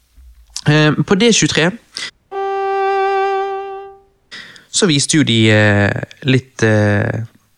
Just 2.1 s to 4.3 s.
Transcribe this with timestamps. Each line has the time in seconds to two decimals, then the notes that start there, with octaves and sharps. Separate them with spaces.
2.33 G4